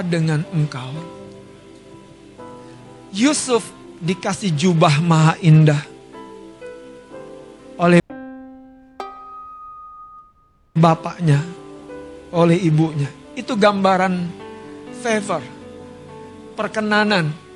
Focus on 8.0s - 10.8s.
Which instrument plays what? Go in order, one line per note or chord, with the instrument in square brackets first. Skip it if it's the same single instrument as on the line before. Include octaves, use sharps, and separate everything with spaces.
[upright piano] C4
[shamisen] G4 [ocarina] D#6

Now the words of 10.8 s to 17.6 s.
bapaknya, oleh ibunya. Itu gambaran favor, perkenanan,